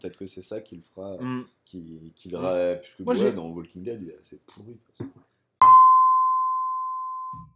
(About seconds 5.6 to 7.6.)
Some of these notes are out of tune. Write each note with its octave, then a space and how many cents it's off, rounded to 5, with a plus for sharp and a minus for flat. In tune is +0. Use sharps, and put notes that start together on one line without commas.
C6 -25